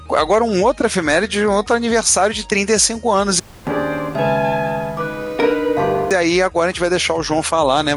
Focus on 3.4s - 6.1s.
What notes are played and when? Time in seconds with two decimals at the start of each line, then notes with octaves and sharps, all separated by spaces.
3.67 D#2 C#4 D4 G#4 C5 D5
4.15 C#3 G#3 B4 E5 G#5 A5
4.97 D#4 B4 D6 F#6
5.40 D4 A#4
5.77 G1 D2 G4 F5 A5 C6